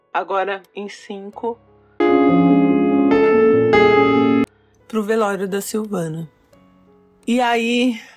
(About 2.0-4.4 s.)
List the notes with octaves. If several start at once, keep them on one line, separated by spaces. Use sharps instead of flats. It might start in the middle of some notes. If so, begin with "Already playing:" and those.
Already playing: D4 F4 G#4
C#4
F3
G#3
F4
C#4
C#4 A4
A#3
A#2
G3 G#4
C#4
A#3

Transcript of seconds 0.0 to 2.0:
agora em cinco,